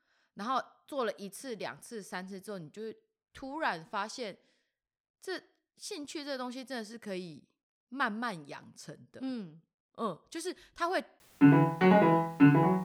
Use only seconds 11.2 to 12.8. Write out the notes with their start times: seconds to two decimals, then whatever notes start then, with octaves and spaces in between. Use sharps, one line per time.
11.41 D3
11.52 E3
11.81 F#3
11.91 G#3
12.02 E3
12.40 D3
12.54 E3
12.63 F#3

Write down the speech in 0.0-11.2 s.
然后做了一次、两次、三次之后，你就突然发现这兴趣这个东西真的是可以慢慢养成的。嗯嗯，就是他会